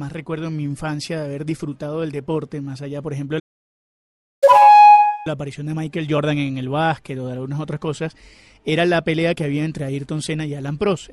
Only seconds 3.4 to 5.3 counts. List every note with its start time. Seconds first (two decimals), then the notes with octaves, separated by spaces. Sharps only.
4.43 C#5
4.48 B5
4.54 G#5